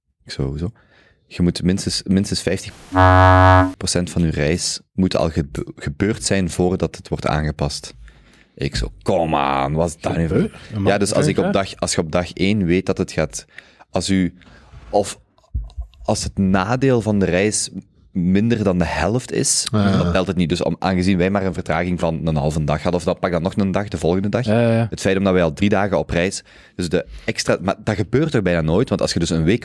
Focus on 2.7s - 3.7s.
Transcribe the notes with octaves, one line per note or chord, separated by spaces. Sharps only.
F#2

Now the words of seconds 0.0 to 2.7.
Ik zo, zo. Je moet minstens, minstens 50%